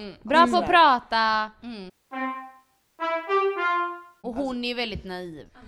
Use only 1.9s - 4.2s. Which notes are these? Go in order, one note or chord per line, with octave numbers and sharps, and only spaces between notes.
C4
E4
G4
F4